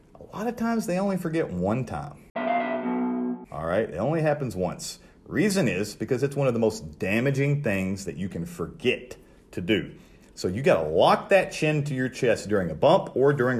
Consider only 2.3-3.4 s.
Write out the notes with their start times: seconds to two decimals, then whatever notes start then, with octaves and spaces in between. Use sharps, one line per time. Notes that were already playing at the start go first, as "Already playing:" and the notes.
2.36 B1 B2 E5
2.48 F5
2.60 E5
2.83 B1 B2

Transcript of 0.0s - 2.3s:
a lot of times they only forget one time.